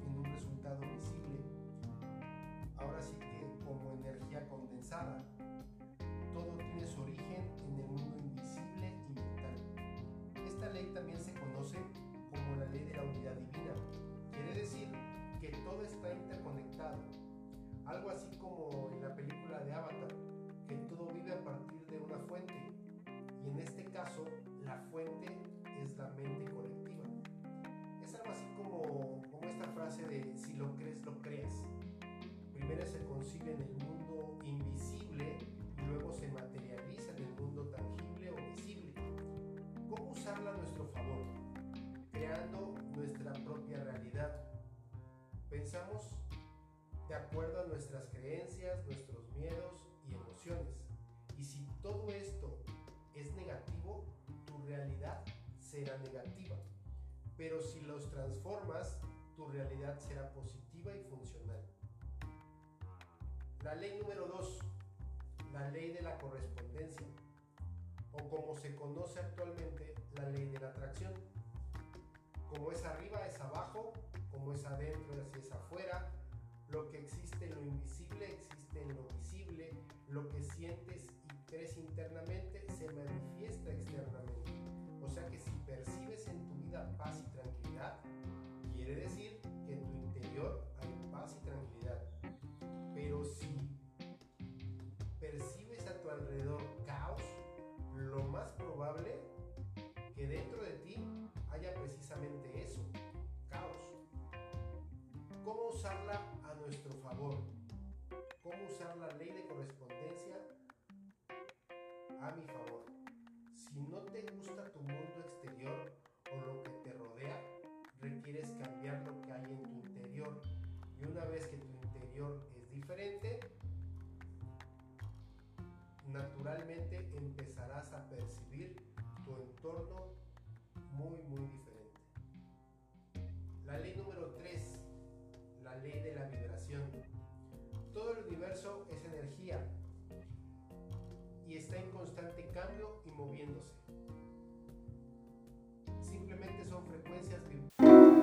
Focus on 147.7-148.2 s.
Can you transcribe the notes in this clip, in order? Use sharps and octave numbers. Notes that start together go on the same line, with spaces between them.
C4 D#4 E4 F#4